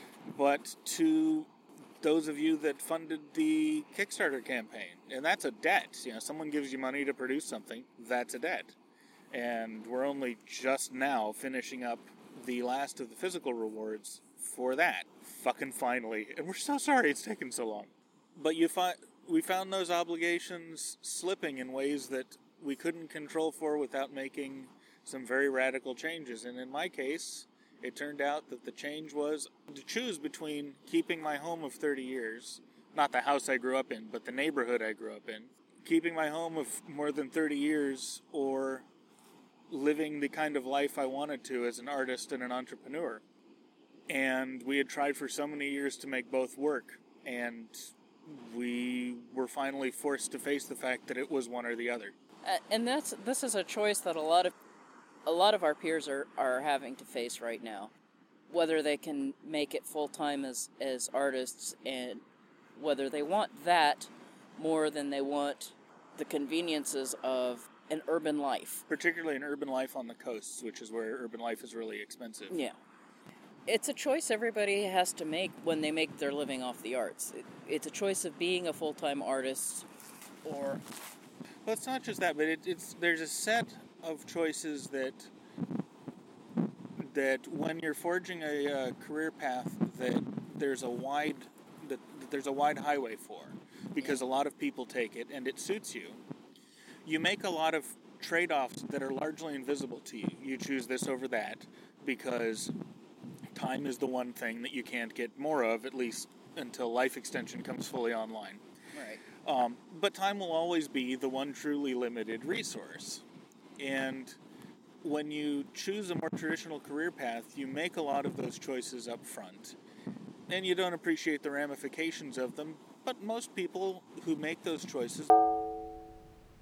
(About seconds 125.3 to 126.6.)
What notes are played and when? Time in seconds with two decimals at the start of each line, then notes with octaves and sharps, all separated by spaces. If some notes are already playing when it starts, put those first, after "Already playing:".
Already playing: E4 A4 C#5 F#5